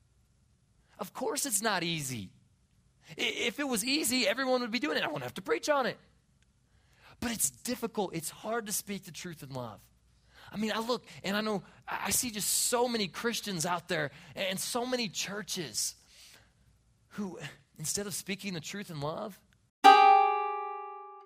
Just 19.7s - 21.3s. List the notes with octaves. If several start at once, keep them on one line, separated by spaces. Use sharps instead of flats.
G4 G#4 G5 D#6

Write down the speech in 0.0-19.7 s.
Of course, it's not easy. If it was easy, everyone would be doing it. I wouldn't have to preach on it. But it's difficult. It's hard to speak the truth in love. I mean, I look and I know, I see just so many Christians out there and so many churches who, instead of speaking the truth in love,